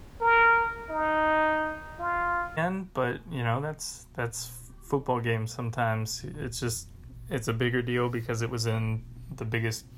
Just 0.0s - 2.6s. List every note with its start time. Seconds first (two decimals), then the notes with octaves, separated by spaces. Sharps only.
0.21 A#4
0.90 D#4
1.99 F4